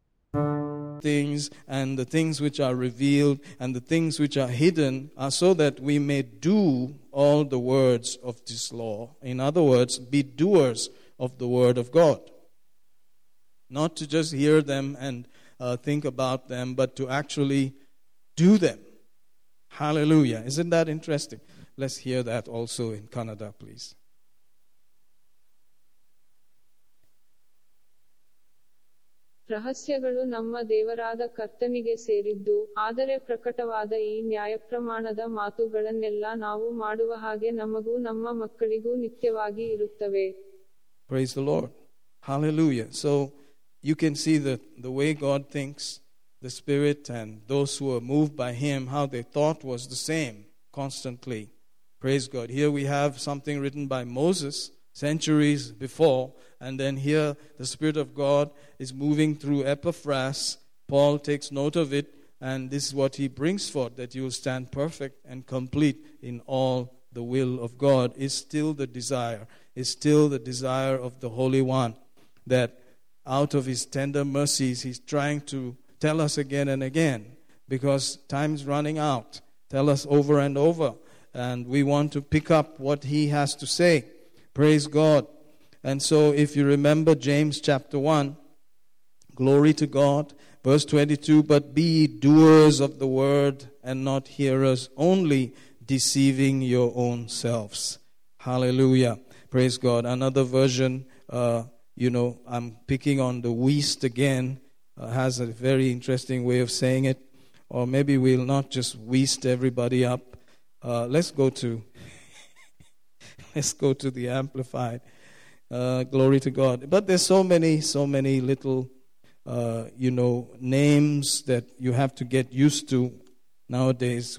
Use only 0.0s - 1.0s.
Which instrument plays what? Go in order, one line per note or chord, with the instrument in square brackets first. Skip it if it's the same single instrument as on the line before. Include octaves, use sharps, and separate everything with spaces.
[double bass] D3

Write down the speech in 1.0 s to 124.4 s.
things and the things which are revealed and the things which are hidden are so that we may do all the words of this law. In other words, be doers of the Word of God. Not to just hear them and uh, think about them, but to actually do them. Hallelujah. Isn't that interesting? Let's hear that also in Kannada, please. ರಹಸ್ಯಗಳು ನಮ್ಮ ದೇವರಾದ ಕರ್ತನಿಗೆ ಸೇರಿದ್ದು ಆದರೆ ಪ್ರಕಟವಾದ ಈ ನ್ಯಾಯಪ್ರಮಾಣದ ಮಾತುಗಳನ್ನೆಲ್ಲ ನಾವು ಮಾಡುವ ಹಾಗೆ ನಮಗೂ ನಮ್ಮ ಮಕ್ಕಳಿಗೂ ನಿತ್ಯವಾಗಿ ಇರುತ್ತವೆ Praise the Lord. Hallelujah. So you can see that the way God thinks, the Spirit and those who are moved by Him, how they thought was the same constantly. Praise God. Here we have something written by Moses centuries before. And then here, the Spirit of God is moving through Epaphras. Paul takes note of it, and this is what he brings forth that you will stand perfect and complete in all the will of God, is still the desire, is still the desire of the Holy One. That out of his tender mercies, he's trying to tell us again and again because time's running out. Tell us over and over. And we want to pick up what he has to say. Praise God. And so, if you remember James chapter 1, glory to God. Verse 22 But be doers of the word and not hearers only, deceiving your own selves. Hallelujah. Praise God. Another version, uh, you know, I'm picking on the Wuest again, has a very interesting way of saying it. Or maybe we'll not just Wuest everybody up. Uh, let's go to Let's go to the Amplified. Uh, glory to God. But there's so many, so many little, uh, you know, names that you have to get used to nowadays.